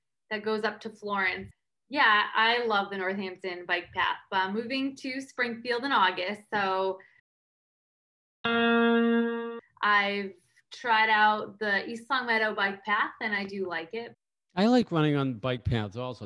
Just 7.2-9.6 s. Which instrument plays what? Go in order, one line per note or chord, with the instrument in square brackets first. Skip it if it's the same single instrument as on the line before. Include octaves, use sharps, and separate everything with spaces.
[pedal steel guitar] A#3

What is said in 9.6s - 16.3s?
I've tried out the East Longmeadow bike path, and I do like it. I like running on bike paths also.